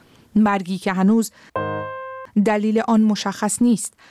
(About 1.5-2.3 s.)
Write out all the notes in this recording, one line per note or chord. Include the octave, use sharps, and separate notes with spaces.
G#2 D#3 C5